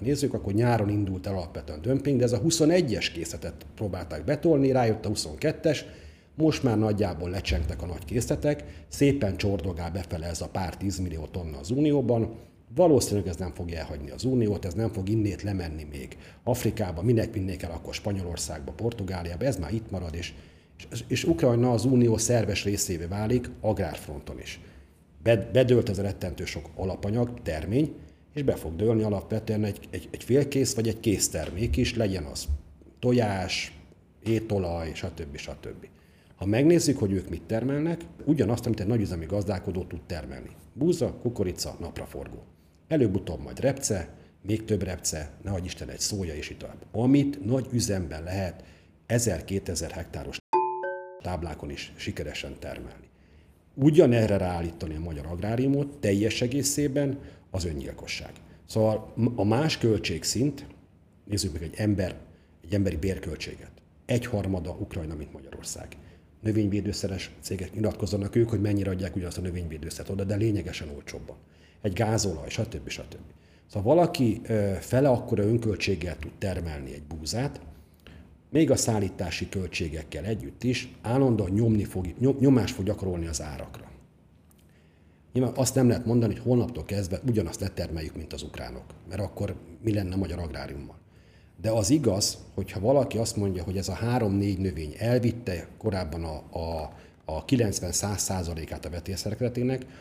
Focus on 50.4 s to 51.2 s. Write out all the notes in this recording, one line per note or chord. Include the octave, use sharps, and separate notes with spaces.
F#4 A5
C#5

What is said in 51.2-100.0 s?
táblákon is sikeresen termelni. Ugyanerre ráállítani a magyar agráriumot teljes egészében az öngyilkosság. Szóval a más költségszint, nézzük meg egy ember, egy emberi bérköltséget. Egyharmada Ukrajna, mint Magyarország. Növényvédőszeres cégek nyilatkozzanak ők, hogy mennyire adják ugyanazt a növényvédőszert oda, de lényegesen olcsóbban. Egy gázolaj, stb. stb. Szóval valaki fele akkora önköltséggel tud termelni egy búzát, még a szállítási költségekkel együtt is állandóan nyomni fog, nyomást fog gyakorolni az árakra. Nyilván azt nem lehet mondani, hogy holnaptól kezdve ugyanazt letermeljük, mint az ukránok, mert akkor mi lenne a magyar agráriummal. De az igaz, hogyha valaki azt mondja, hogy ez a három-négy növény elvitte korábban a, a a 90-100 százalékát a vetélszerkezetének,